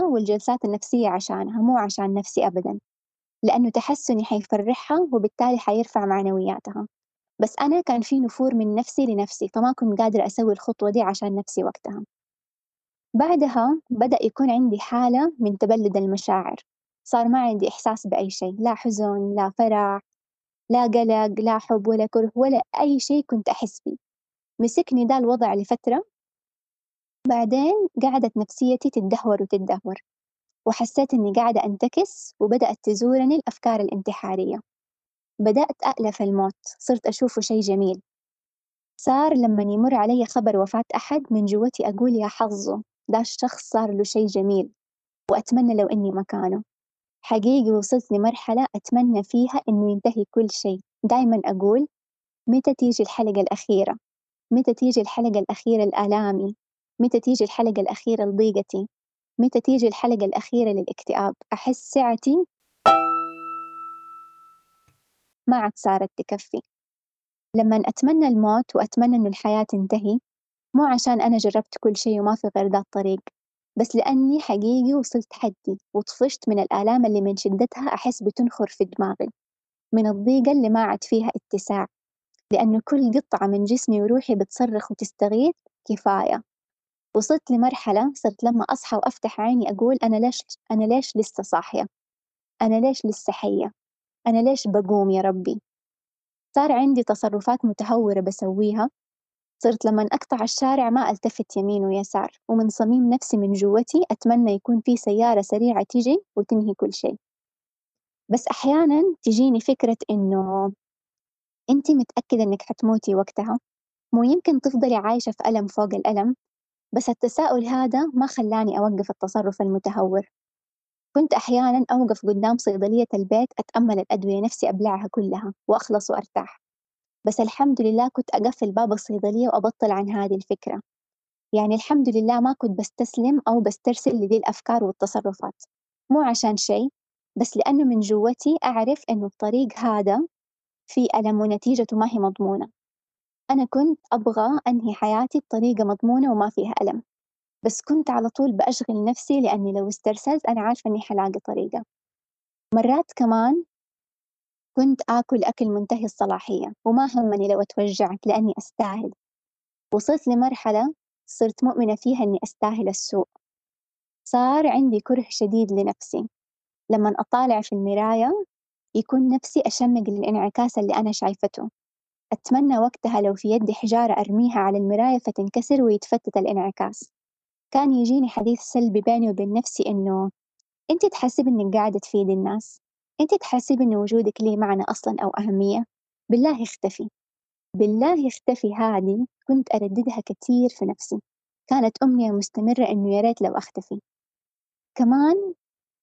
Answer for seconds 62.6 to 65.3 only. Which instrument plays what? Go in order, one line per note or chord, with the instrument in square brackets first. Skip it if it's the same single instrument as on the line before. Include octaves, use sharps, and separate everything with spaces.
[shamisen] E3 E5 G5 [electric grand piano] E6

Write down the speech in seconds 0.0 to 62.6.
والجلسات النفسية عشانها مو عشان نفسي أبدا لأنه تحسني حيفرحها وبالتالي حيرفع معنوياتها. بس أنا كان في نفور من نفسي لنفسي فما كنت قادرة أسوي الخطوة دي عشان نفسي وقتها. بعدها بدأ يكون عندي حالة من تبلد المشاعر صار ما عندي إحساس بأي شيء لا حزن لا فرح لا قلق لا حب ولا كره ولا أي شيء كنت أحس فيه. مسكني ده الوضع لفترة. بعدين قعدت نفسيتي تتدهور وتتدهور وحسيت إني قاعدة أنتكس وبدأت تزورني الأفكار الانتحارية. بدأت أألف الموت صرت أشوفه شيء جميل. صار لما يمر علي خبر وفاة أحد من جوتي أقول يا حظه ده الشخص صار له شيء جميل وأتمنى لو إني مكانه. حقيقي وصلت لمرحلة أتمنى فيها إنه ينتهي كل شيء. دايما أقول متى تيجي الحلقة الأخيرة؟ متى تيجي الحلقة الأخيرة لآلامي متى تيجي الحلقة الأخيرة لضيقتي؟ متى تيجي الحلقة الأخيرة للاكتئاب؟ أحس سعتي